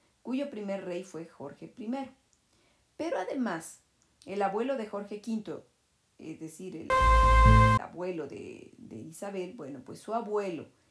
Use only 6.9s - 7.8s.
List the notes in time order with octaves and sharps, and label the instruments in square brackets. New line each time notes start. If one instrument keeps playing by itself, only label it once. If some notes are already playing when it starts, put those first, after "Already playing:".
Already playing: [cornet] C5
[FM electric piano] A1
A1
A2